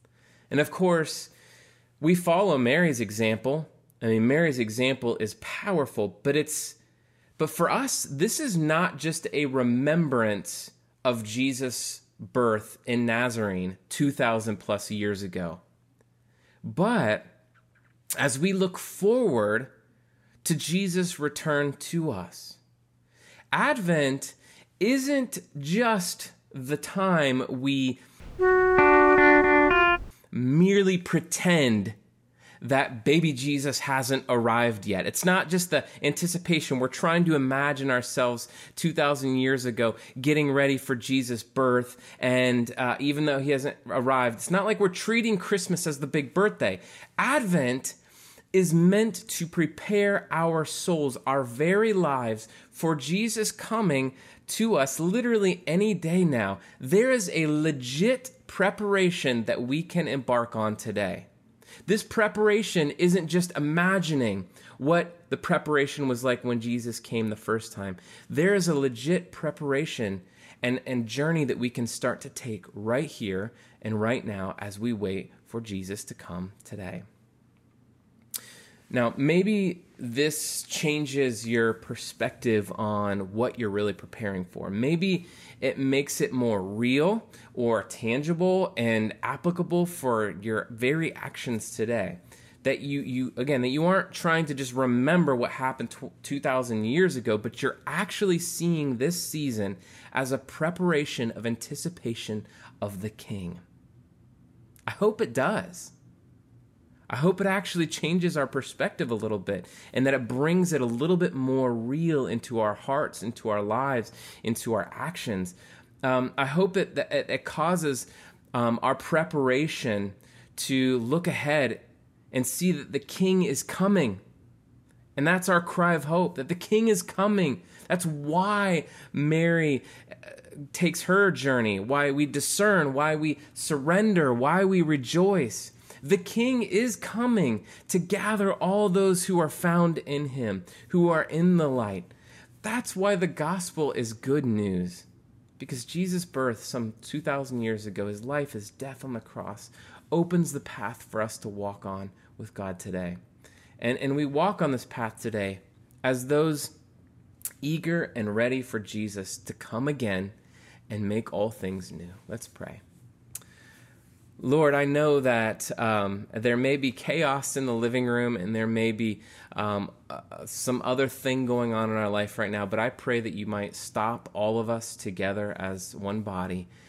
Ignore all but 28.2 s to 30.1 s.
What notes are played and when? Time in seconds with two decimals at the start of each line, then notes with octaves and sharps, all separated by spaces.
28.39 F#4
28.78 D4
29.18 D4
29.44 D4
29.71 F4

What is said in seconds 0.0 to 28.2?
And of course, we follow Mary's example. I mean, Mary's example is powerful, but it's but for us, this is not just a remembrance of Jesus' birth in Nazarene 2,000 plus years ago. But as we look forward to Jesus' return to us, Advent isn't just the time we